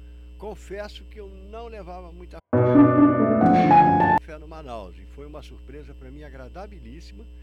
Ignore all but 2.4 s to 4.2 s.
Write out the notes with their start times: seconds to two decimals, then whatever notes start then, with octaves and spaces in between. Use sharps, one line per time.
2.53 B2
2.75 D4
2.98 D4
3.19 A3
3.41 F3 F#5
3.63 D3
3.71 G#5
3.86 F#2
4.00 A5